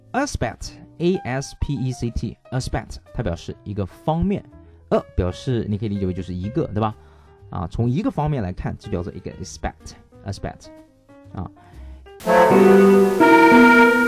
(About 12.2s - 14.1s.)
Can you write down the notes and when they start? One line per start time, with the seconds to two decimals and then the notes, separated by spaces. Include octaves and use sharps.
12.26 F3 F#3 A3
12.51 G3 B3 F#4
13.20 E4 A#4
13.52 B3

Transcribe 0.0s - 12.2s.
，aspect，a s p e c t，aspect，它表示一个方面，a 表示你可以理解为就是一个，对吧？啊，从一个方面来看，就叫做一个 aspect，aspect，啊，